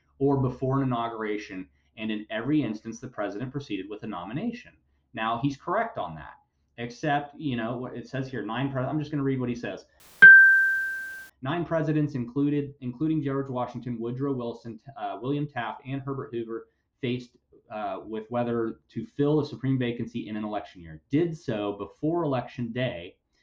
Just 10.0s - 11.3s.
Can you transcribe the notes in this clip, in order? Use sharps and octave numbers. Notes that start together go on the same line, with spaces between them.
G6